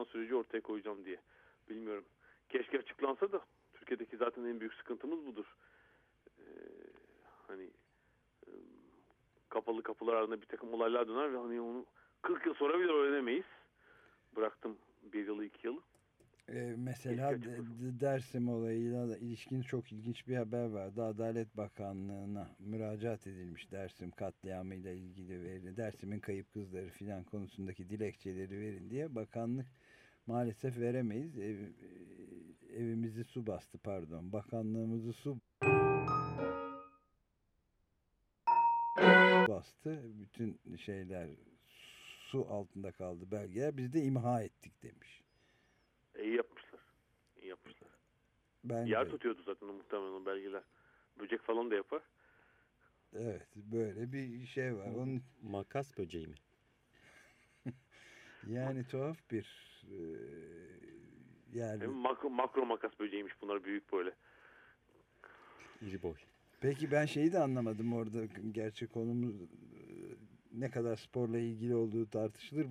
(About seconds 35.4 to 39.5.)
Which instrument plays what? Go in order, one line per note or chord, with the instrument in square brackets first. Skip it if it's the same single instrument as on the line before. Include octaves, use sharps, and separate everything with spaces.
[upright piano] E1 D#2 C#3 [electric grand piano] G4 D#7
[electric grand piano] D#6
[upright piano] C#4 A#4
[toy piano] A#5
[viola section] F#3 B4 [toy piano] C#5